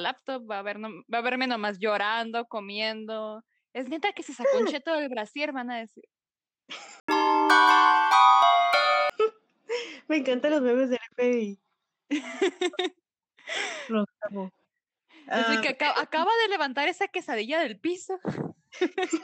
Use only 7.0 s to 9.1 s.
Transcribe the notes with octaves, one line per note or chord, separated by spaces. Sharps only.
D#4 G4 A5 C6
F#5 B5 C#6 D6 F#6 G6
A5 C6 G6
G5 B5 C#6 D#6
F5
D5 F#5 D#6 F6 D7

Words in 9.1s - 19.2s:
me encantan los memes del FBI. Los amo. Así que ah, acaba, de levantar esa quesadilla del piso.